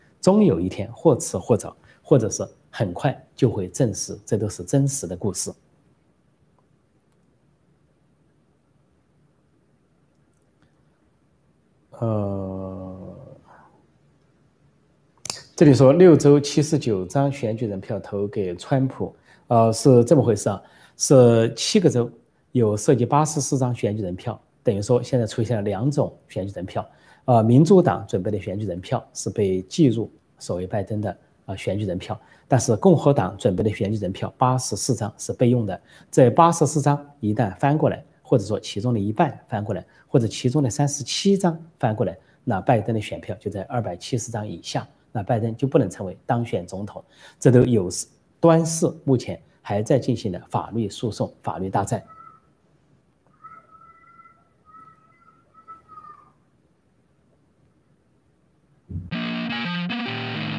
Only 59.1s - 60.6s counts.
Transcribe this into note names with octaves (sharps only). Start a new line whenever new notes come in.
F3 A#3
A#3 G#5
F3
A#3 B3
A#2 G4
A2 D#3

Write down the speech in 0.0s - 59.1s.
终有一天，或迟或早，或者是很快就会证实，这都是真实的故事。呃，这里说六州七十九张选举人票投给川普。呃，是这么回事啊，是七个州有涉及八十四张选举人票，等于说现在出现了两种选举人票。呃，民主党准备的选举人票是被计入所谓拜登的啊选举人票，但是共和党准备的选举人票八十四张是备用的。这八十四张一旦翻过来，或者说其中的一半翻过来，或者其中的三十七张翻过来，那拜登的选票就在二百七十张以下，那拜登就不能成为当选总统。这都有端视目前还在进行的法律诉讼、法律大战。